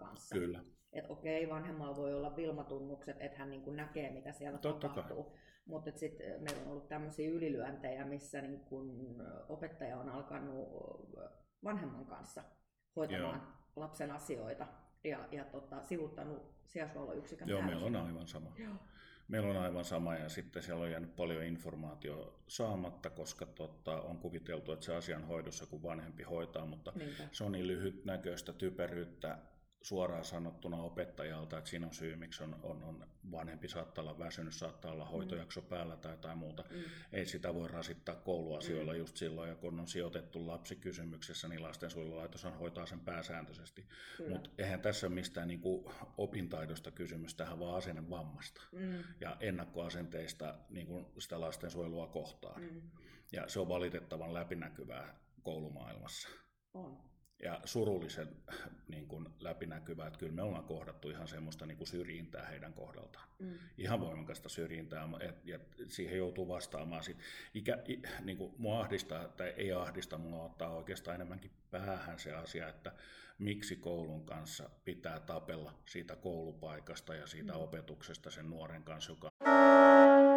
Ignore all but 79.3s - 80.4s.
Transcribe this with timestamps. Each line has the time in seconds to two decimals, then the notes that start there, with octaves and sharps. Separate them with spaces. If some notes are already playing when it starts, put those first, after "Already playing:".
79.45 C#4 D4 A#4 E5